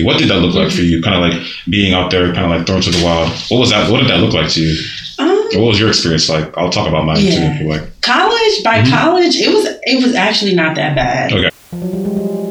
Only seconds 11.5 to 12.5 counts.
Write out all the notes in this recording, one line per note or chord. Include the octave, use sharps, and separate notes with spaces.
F3
F#3
G3
G#3
G3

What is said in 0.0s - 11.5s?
What did that look like for you? Kind of like being out there, kind of like thrown to the wild. What was that? What did that look like to you? What was your experience like? I'll talk about mine too Yeah. if you like. college by Mhm. college it was it was actually not that bad Okay.